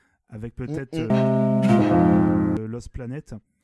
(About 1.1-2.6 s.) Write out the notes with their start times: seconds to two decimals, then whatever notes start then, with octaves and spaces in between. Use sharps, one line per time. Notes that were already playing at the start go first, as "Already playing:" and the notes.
Already playing: C3 G#3
1.62 G3
1.68 A#2 G#3
1.79 G#2
1.91 F2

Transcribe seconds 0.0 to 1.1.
avec peut-être Mm, mm.